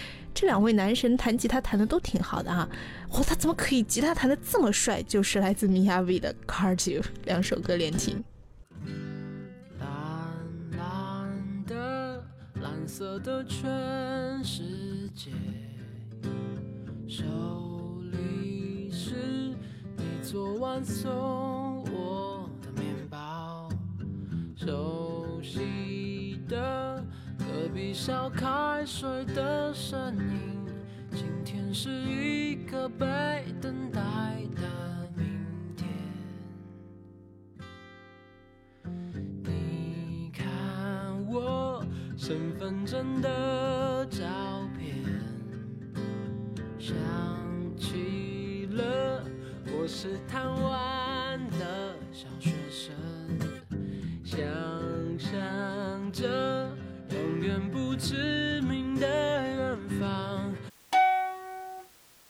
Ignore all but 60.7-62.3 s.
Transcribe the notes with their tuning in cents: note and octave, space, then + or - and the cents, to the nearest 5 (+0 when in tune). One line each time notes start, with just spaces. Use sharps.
F#4 +25